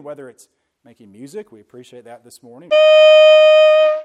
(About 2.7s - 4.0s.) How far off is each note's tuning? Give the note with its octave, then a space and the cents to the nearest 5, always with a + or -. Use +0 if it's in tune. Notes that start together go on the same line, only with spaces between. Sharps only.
D#5 -10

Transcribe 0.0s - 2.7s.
whether it's making music, we appreciate that this morning,